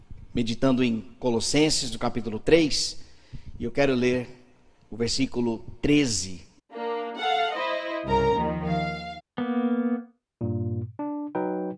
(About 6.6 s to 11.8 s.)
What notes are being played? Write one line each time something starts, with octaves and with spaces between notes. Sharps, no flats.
A#3 D4
A4 F5 F#5
E4 C5 D#5
C2 G2 C#3 A#4 A#5
D#2 D#3 F3
F5
A#3 B3
G2 A#2
D4
F#3 D#4 B4 G5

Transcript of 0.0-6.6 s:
meditando em Colossenses, no capítulo 3, e eu quero ler o versículo 13